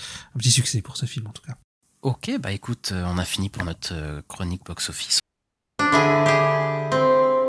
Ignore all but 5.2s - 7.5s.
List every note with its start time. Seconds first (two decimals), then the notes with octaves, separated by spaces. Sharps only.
5.79 D4
5.92 D3 E4 G#4
6.26 G4 G#4
6.92 C4